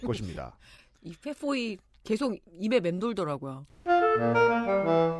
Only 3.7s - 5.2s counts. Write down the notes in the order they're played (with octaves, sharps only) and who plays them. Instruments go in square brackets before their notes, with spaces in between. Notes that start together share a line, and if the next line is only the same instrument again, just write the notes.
[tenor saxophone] F4
A4
A#2
A#4
A#3
G3
E3